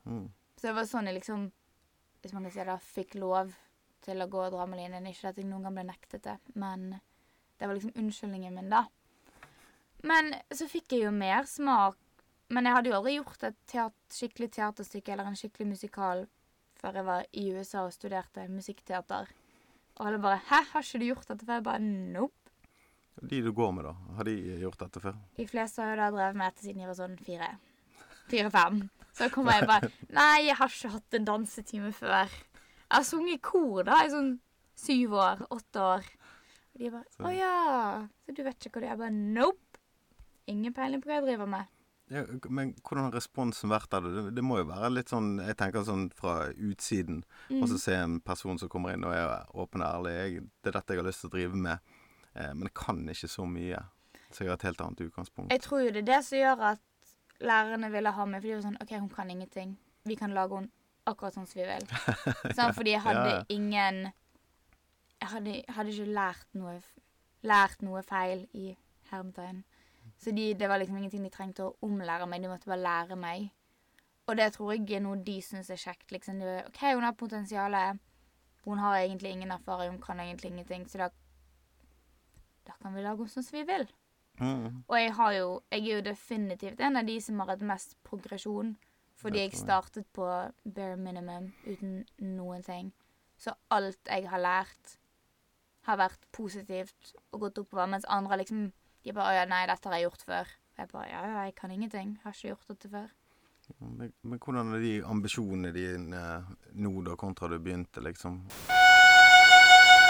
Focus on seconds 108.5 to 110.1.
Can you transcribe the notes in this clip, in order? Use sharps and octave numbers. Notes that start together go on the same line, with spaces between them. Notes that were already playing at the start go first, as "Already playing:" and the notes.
F#5